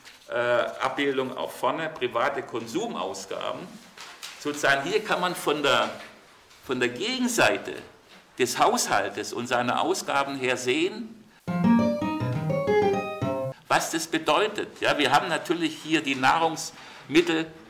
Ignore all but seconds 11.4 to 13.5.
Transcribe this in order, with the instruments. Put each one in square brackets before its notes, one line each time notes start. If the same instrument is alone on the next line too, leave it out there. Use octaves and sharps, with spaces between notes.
[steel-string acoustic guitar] F3
A#3
D5
D#4
B2
D#3
C#5
G#4
G4
D#5
C3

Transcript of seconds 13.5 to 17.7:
was das bedeutet. Ja, wir haben natürlich hier die Nahrungsmittel